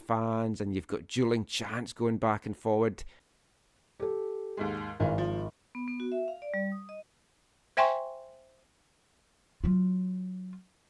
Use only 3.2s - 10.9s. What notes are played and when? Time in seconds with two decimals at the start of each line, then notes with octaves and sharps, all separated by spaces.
4.00 G4 A4
4.57 D#2 G#2 G#3
5.00 G#1 D#3 E3 F4
5.18 F3
5.75 B3
5.88 B3
6.00 F#4
6.12 E5
6.28 F5
6.42 D5
6.54 G3
6.72 D#6
6.89 D#5
7.77 C5 E5 G5 G#5 C6 C#6
9.64 F#3 F4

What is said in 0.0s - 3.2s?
of fans and you've got dueling chants going back and forward.